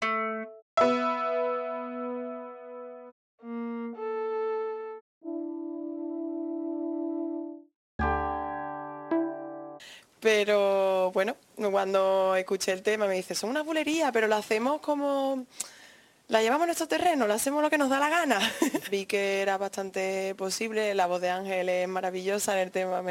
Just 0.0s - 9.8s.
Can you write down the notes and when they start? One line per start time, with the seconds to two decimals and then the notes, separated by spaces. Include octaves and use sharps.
0.02 A3
0.77 B3 E5
3.42 A#3
3.96 A4
5.24 D4 E4
7.99 D2 D3 G4 G#5
9.11 E4